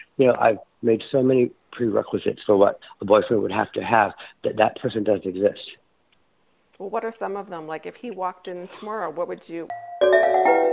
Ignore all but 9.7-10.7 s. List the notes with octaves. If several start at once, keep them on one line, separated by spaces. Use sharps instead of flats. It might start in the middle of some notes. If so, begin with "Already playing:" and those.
Already playing: F5
F#4 A4 C#5 D5
E5
F5
F#5
E4 G4 B4 G5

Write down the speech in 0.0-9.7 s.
you know I've made so many prerequisites for what a boyfriend would have to have that that person doesn't exist. Well, what are some of them? Like, if he walked in tomorrow, what would you?